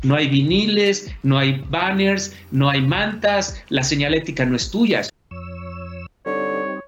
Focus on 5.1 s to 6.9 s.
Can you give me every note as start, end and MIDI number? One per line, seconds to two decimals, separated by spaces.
5.31 6.06 41
5.31 6.06 73
5.31 6.06 88
6.26 6.63 50
6.26 6.80 55
6.26 6.80 60
6.26 6.80 63
6.26 6.82 73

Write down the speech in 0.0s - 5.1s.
No hay viniles, no hay banners, no hay mantas, la señalética no es tuya, es